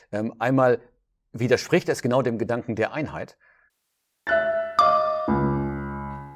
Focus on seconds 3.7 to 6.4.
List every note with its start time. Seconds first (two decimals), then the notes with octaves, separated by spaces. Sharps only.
4.27 E5 F#6 A6
4.79 D#5 F5 D6
5.28 C#2